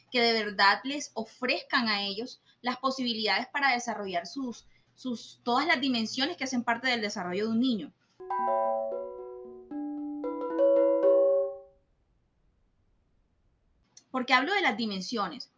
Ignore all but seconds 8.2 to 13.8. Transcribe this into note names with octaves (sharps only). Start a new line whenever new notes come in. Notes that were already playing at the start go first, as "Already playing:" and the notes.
Already playing: F#4
G5 B5
A#3
C#5 E5
A#3 C#5
F#4 B4
F#4
A#3
D4
D4
E4 B4
B4
E4
C#5
E4 B4
G4 C#5